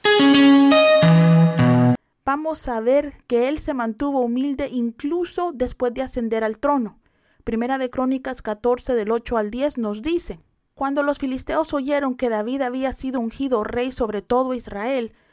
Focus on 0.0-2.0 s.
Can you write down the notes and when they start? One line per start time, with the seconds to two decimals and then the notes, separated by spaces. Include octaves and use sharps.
0.05 G#4
0.19 C#4
0.34 C#4
0.72 D#5
1.02 E3
1.59 B2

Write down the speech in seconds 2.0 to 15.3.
vamos a ver que él se mantuvo humilde incluso después de ascender al trono. Primera de Crónicas 14 del 8 al 10 nos dice, Cuando los filisteos oyeron que David había sido ungido rey sobre todo Israel,